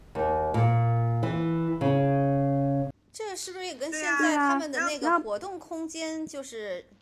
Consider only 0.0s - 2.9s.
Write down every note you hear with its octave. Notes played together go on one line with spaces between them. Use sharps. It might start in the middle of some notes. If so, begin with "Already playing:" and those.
D#2
A#2
E3
C#3